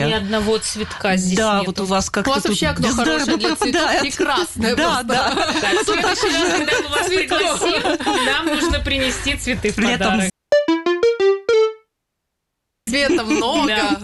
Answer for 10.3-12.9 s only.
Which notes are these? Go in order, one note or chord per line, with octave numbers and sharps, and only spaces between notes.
D5
E4
F4
A#4
G4
A#4
A4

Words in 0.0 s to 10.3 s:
Ни одного цветка здесь Да, нету. вот у вас как-то У вас тут вообще окно хорошее для цветов. Прекрасное Да, да. Так, в следующий раз, когда мы вас пригласим, нам нужно принести цветы в подарок.